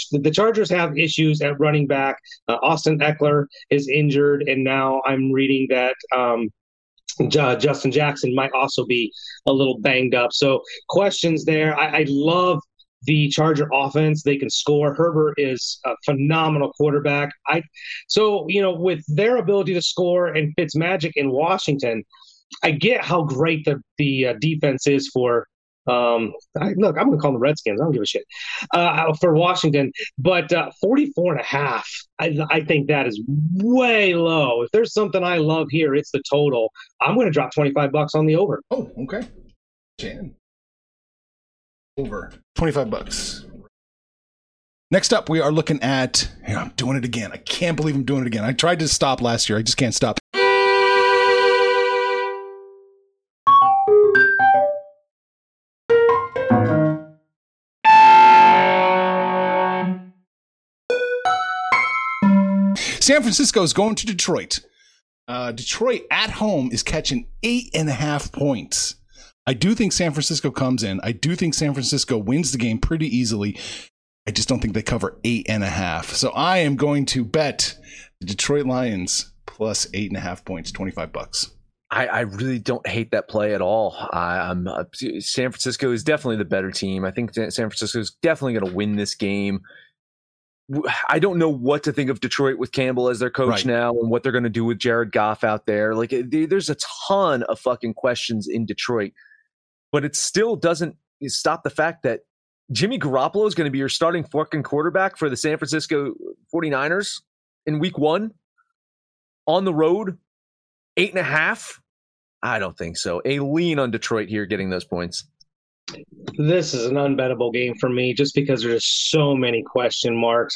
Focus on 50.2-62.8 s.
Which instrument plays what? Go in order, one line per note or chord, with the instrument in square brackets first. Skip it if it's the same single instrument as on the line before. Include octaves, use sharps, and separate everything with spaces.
[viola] G4 B4
[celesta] C#6
G5
G#4
G4
G6
G5
D5
[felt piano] A#4
C6
C5
A1
D#3
[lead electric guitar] F#3 A5
[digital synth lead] B4
[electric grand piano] F#5 [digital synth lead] E6
[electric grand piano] C6 C7 C#7
[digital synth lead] G3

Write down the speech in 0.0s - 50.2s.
The Chargers have issues at running back. Uh, Austin Ekeler is injured, and now I'm reading that. Um, Justin Jackson might also be a little banged up. So questions there. I, I love the Charger offense. They can score. Herbert is a phenomenal quarterback. I so you know with their ability to score and Fitz magic in Washington, I get how great the the uh, defense is for. Um, I, look, I'm going to call them the Redskins. I don't give a shit uh, for Washington, but uh, 44 and a half. I, I think that is way low. If there's something I love here, it's the total. I'm going to drop 25 bucks on the over. Oh, okay. Jan over 25 bucks. Next up, we are looking at. I'm doing it again. I can't believe I'm doing it again. I tried to stop last year. I just can't stop.